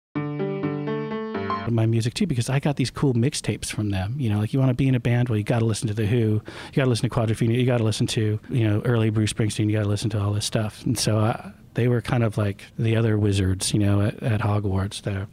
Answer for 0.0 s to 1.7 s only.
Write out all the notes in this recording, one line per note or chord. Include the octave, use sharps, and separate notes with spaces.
D3
G3
D3
A3
A3
G2
C6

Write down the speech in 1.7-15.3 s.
of my music too because I got these cool mixtapes from them. You know, like you want to be in a band, well, you got to listen to the Who, you got to listen to Quadrophenia, you got to listen to you know early Bruce Springsteen, you got to listen to all this stuff, and so I, they were kind of like the other wizards, you know, at, at Hogwarts there.